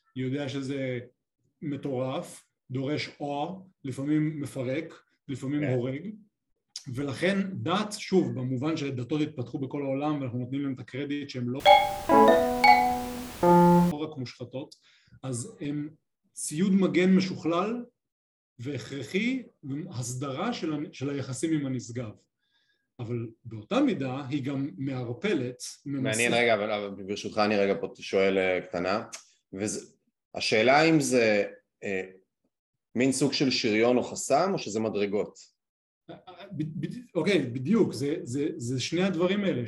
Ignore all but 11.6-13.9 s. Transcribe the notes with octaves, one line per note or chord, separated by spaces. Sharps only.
D5 G5 G#5
A3 C#4 E4
B3 E5
F#5 G#5
F3